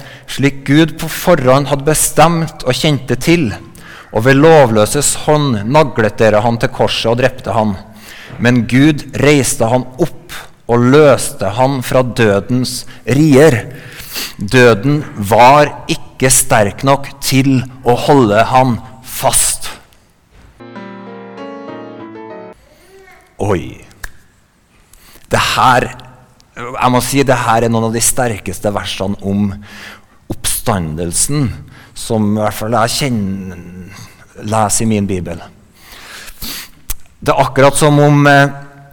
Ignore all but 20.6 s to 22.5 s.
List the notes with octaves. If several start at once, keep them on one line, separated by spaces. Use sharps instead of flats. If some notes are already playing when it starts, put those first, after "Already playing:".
Already playing: A#2 C4
G3
A#3
A3 C#4
A#2 D#4
A2 E4
A4
F#3 D#5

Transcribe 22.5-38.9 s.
Oi. Det her jeg må si det her er noen av de sterkeste versene om oppstandelsen som i hvert fall jeg kjenner, leser i min bibel. Det er akkurat som om eh,